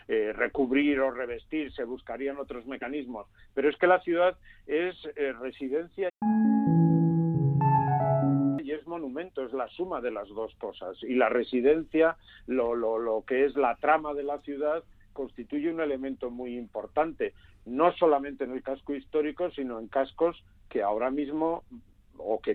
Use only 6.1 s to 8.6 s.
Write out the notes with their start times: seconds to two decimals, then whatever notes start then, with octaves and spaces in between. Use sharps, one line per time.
6.22 A3 G#5
6.45 C#4
6.67 E3
6.90 E3
7.11 E3
7.34 C#3
7.56 C#3
7.61 A5
7.74 C#3 G#5
7.88 F#5
8.00 C#3 E5
8.22 C#4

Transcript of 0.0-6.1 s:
recubrir o revestir, se buscarían otros mecanismos. Pero es que la ciudad es residencia